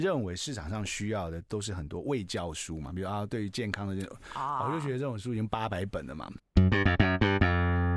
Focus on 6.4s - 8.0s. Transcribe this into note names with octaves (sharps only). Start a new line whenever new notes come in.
F#2
G2
F2
F#2
G2
F2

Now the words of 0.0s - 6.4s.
认为市场上需要的都是很多未教书嘛，比如啊，对于健康的这种，我就觉得这种书已经八百本了嘛。